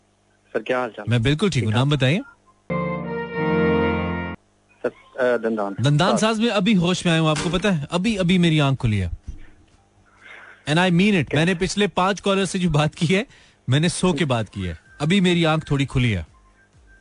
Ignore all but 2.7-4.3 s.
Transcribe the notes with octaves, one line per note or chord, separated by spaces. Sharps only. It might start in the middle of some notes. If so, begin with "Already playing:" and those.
Already playing: D#2 D3 F3 C5
A#4
F2 D#3 A3 A#4